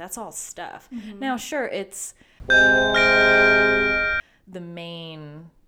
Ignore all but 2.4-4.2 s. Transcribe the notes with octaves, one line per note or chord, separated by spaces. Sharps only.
C3 G#3 G6
F6 A#6 D7